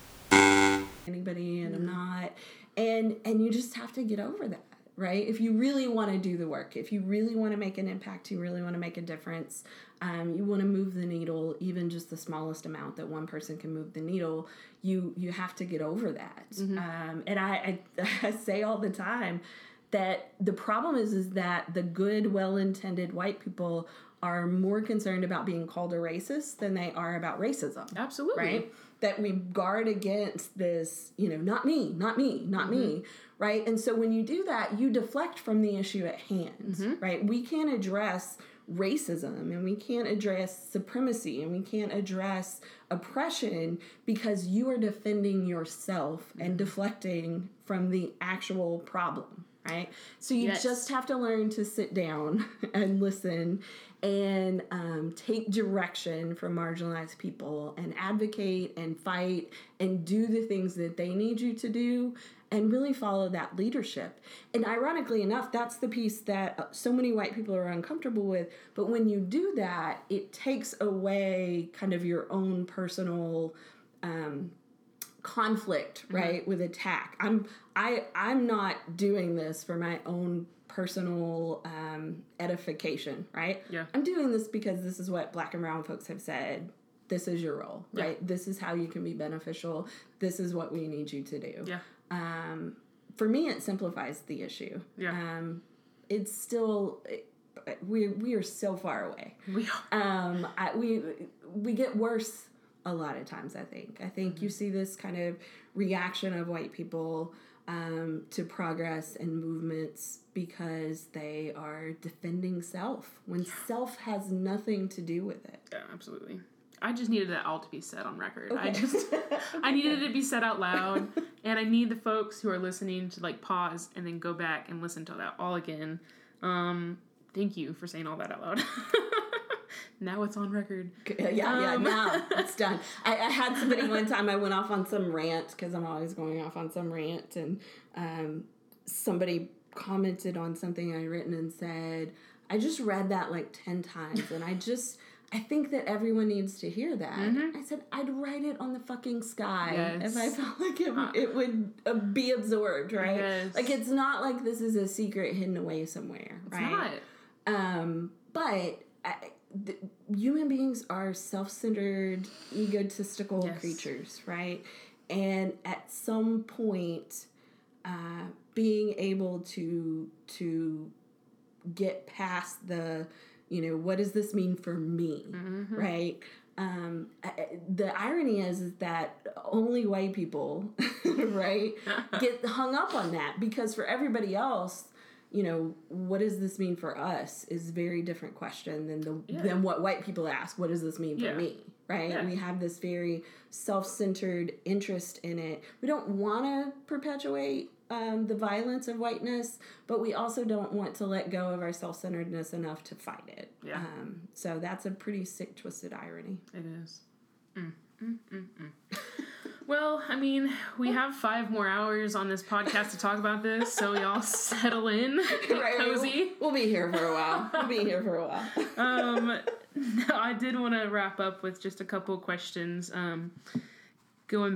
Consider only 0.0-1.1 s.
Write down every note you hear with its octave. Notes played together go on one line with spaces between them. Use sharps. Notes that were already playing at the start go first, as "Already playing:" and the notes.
G2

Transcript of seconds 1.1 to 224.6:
anybody and i'm not. And and you just have to get over that right? If you really want to do the work, if you really want to make an impact, you really want to make a difference, um, you want to move the needle, even just the smallest amount that one person can move the needle, you you have to get over that. Um, and I, I I say all the time that the problem is is that the good well-intended white people are more concerned about being called a racist than they are about racism. Absolutely. right? That we guard against this you know not me not me not me. Mm-hmm. Right? And so when you do that you deflect from the issue at hand. Mm-hmm. Right? We can't address racism and we can't address supremacy and we can't address oppression because you are defending yourself and mm-hmm. deflecting from the actual problem. Right? So you Yes. just have to learn to sit down and listen and um, take direction from marginalized people and advocate and fight and do the things that they need you to do and really follow that leadership. And ironically enough, that's the piece that uh, so many white people are uncomfortable with. But when you do that, it takes away kind of your own personal um, conflict right with attack. I'm i i'm not doing this for my own personal um edification right? Yeah. i'm doing this because this is what black and brown folks have said. This is your role right? This is how you can be beneficial. This is what we need you to do. Yeah. Um, for me it simplifies the issue. Yeah. um it's still we we are so far away. We are. um I, we we get worse a lot of times i think i think Mm-hmm. you see this kind of reaction of white people um, to progress and movements because they are defending self when self has nothing to do with it Yeah, absolutely. I just needed that all to be said on record. I just I needed it to be said out loud, and I need the folks who are listening to like pause and then go back and listen to that all again. Um, thank you for saying all that out loud. now it's on record. yeah yeah Um. now it's done I, I had somebody one time i went off on some rant because i'm always going off on some rant and um, somebody commented on something I'd written and said i just read that like 10 times and i just i think that everyone needs to hear that i said i'd write it on the fucking sky Yes. if i felt like it, it would uh, be absorbed right Yes. like it's not like this is a secret hidden away somewhere It's right not. um, but I, the, human beings are self-centered, egotistical Yes. creatures, right? And at some point, uh, being able to to get past the, you know, what does this mean for me, right? Um, I- the irony is, is that only white people, right, get hung up on that because for everybody else, you know, what does this mean for us is very different question than the Yeah. than what white people ask. What does this mean for Yeah. me? Right? Yeah. We have this very self-centered interest in it. We don't want to perpetuate um, the violence of whiteness, but we also don't want to let go of our self-centeredness enough to fight it. Yeah. Um, so that's a pretty sick, twisted irony. It is. Mm, mm, mm, mm. well, I mean, we have five more hours on this podcast to talk about this, so y'all settle in, Right, cozy. We'll, we'll be here for a while. We'll be here for a while. um, I did want to wrap up with just a couple of questions. Um, going